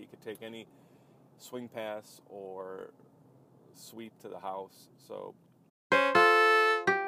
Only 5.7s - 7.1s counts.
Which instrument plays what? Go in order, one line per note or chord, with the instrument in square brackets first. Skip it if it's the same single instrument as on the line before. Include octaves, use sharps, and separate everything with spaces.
[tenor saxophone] C#4 [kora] C5
[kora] F4 [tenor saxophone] A4
[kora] G4